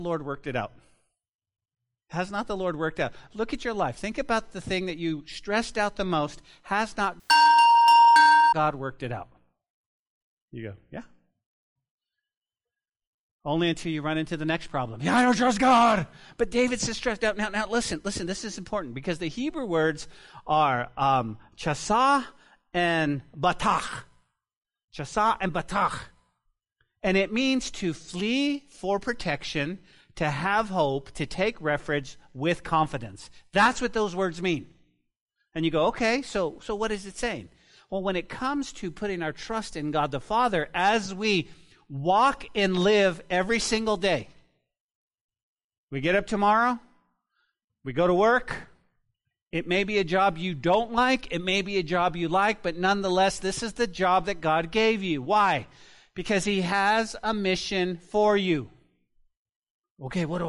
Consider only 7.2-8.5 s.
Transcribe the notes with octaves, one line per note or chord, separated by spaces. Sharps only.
A#5 G6
A#5
A#5
G6